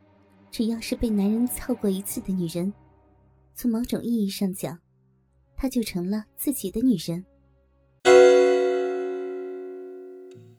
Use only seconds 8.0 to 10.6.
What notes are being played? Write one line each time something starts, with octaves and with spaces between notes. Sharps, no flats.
C#4 F#4 B4 E5 F5 C6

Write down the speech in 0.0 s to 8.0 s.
只要是被男人操过一次的女人，从某种意义上讲，她就成了自己的女人。